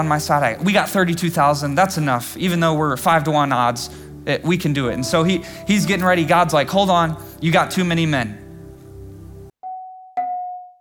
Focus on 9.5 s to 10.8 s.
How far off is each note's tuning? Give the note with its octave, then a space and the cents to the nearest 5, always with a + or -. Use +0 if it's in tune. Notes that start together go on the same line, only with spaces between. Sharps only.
F#5 +15
F#5 -35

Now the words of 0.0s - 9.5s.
on my side. I, we got 32,000. That's enough. Even though we're five to one odds, it, we can do it. And so he, he's getting ready. God's like, hold on you got too many men.